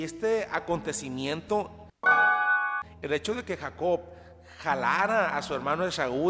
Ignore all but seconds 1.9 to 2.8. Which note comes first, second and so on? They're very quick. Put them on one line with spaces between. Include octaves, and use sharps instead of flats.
C#6 F#5 D6 G#5